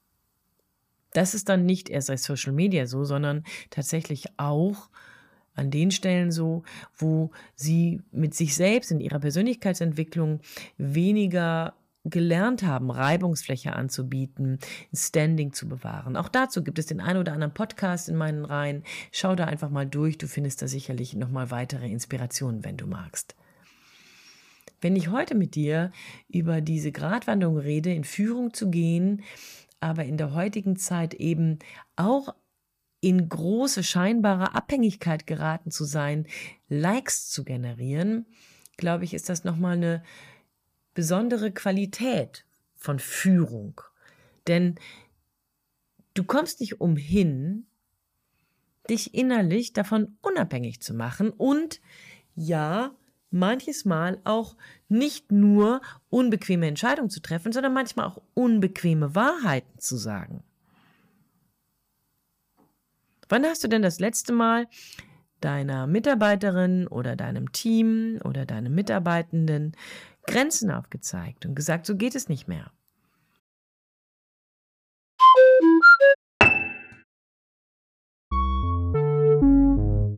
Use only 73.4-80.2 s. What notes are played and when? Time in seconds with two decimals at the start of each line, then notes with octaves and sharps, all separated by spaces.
75.20 C6
75.35 C5
75.61 E4
75.81 F6
75.99 C#5
76.41 E7
78.31 C2 C#6
78.63 F2
78.94 D3 A4
79.42 F#1 C#4
79.77 G#2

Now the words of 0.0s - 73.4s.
Das ist dann nicht erst bei Social Media so, sondern tatsächlich auch an den Stellen so, wo sie mit sich selbst in ihrer Persönlichkeitsentwicklung weniger gelernt haben, Reibungsfläche anzubieten, Standing zu bewahren. Auch dazu gibt es den ein oder anderen Podcast in meinen Reihen. Schau da einfach mal durch, du findest da sicherlich nochmal weitere Inspirationen, wenn du magst. Wenn ich heute mit dir über diese Gratwanderung rede, in Führung zu gehen, aber in der heutigen Zeit eben auch in große scheinbare Abhängigkeit geraten zu sein, Likes zu generieren, glaube ich, ist das nochmal eine besondere Qualität von Führung. Denn du kommst nicht umhin, dich innerlich davon unabhängig zu machen und ja, manches Mal auch nicht nur unbequeme Entscheidungen zu treffen, sondern manchmal auch unbequeme Wahrheiten zu sagen. Wann hast du denn das letzte Mal deiner Mitarbeiterin oder deinem Team oder deinem Mitarbeitenden Grenzen aufgezeigt und gesagt, so geht es nicht mehr.